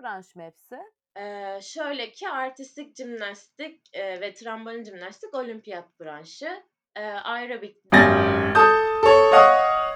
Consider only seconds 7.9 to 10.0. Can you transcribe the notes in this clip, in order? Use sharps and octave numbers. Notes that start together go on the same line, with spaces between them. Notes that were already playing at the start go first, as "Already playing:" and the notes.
G#1 F#2 G4 G#5 A6 A#6
A4 A5 D#6 G6
A4 C#5
C#5 D#5 F5 F#5 C#6 D#6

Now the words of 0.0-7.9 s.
branş mı hepsi? Ee, şöyle ki artistik jimnastik e, ve trambolin jimnastik olimpiyat branşı. Ee, aerobik